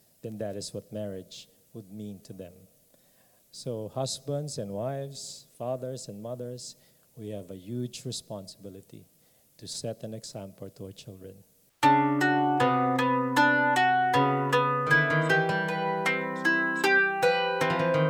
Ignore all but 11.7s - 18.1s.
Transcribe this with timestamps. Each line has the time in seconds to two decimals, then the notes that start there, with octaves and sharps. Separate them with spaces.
11.83 C#3 D4
12.21 F#4
12.60 C3 B3
12.99 B3
13.37 D4
13.76 F#4
14.14 C#3 B3
14.53 B3
14.87 D3 D#3 E4
15.10 D#3
15.29 E3 G4
15.49 G3
15.68 B4
16.06 C4
16.45 E4
16.84 G4
17.22 F3 B4
17.61 E3 C4
17.70 F3
17.79 E3
17.94 D#3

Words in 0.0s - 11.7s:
then that is what marriage would mean to them. So, husbands and wives, fathers and mothers, we have a huge responsibility to set an example to our children.